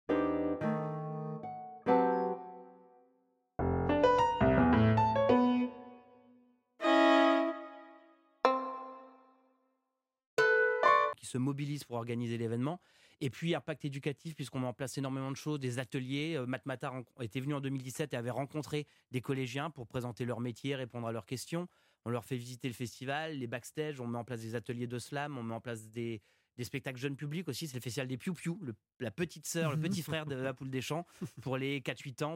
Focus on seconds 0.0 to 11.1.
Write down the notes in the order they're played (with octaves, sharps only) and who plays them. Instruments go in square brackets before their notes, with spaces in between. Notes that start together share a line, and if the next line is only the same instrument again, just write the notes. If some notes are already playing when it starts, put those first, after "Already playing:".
[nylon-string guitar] E2 D4 D#4 G4 B4 C5
D#3 A3
F#5
F#3 C4 G4 B4 F#5 A5
[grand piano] F1
D4
B4
A#5
C2
E2
A2
A5
C#5
B3
[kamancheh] C#4 D#5 [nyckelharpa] E4
[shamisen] C4
[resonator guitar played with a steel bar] A4 B4
[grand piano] D5 C6 C#6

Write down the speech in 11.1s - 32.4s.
qui se mobilisent pour organiser l'événement. Et puis impact éducatif puisqu'on met en place énormément de choses, des ateliers. Euh, ren- était venu en 2017 et avait rencontré des collégiens pour présenter leur métier, répondre à leurs questions. On leur fait visiter le festival, les backstage, on met en place des ateliers de slam, on met en place des, des spectacles jeunes publics aussi. C'est le festival des Piou, le- la petite sœur, le petit frère de la poule des champs pour les 4-8 ans.